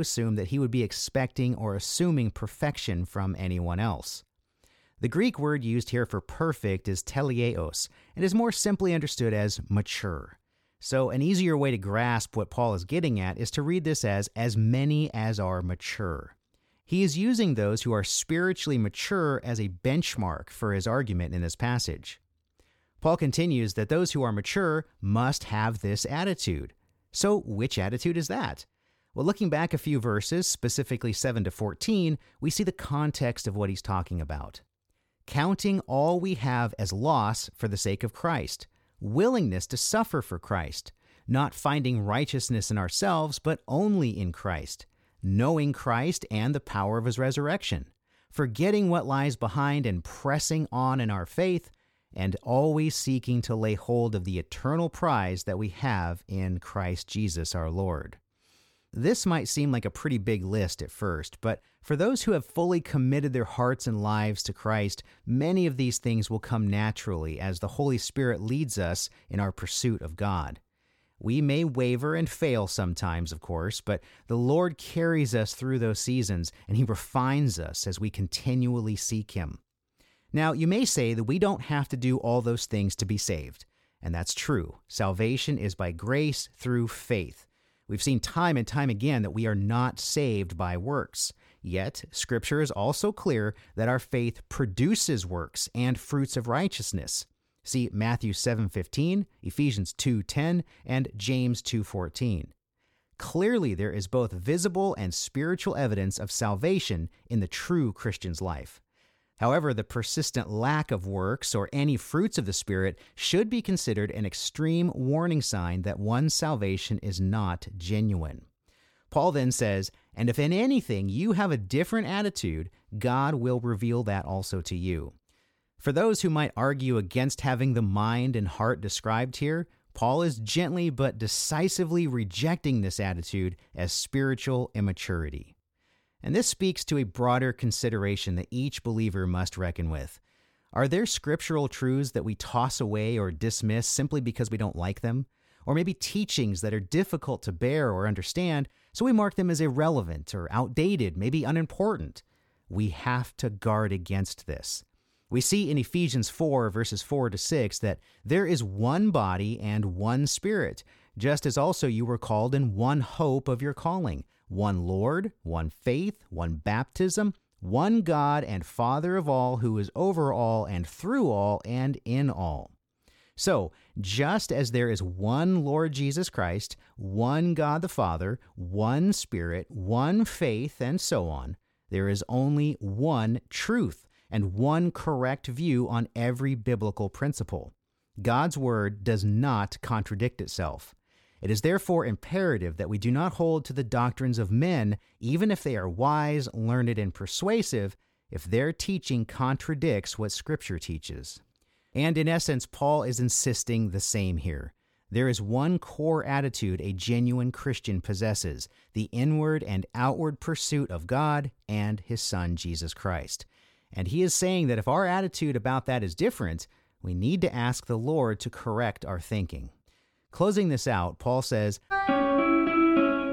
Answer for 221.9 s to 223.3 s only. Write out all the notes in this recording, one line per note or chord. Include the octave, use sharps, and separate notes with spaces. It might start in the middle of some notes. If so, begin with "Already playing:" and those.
Already playing: G4
C#4
E4
E4
C#4